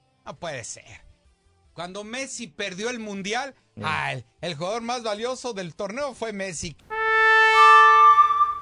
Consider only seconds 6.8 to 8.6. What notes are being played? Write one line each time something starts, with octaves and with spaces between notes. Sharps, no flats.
A4
D6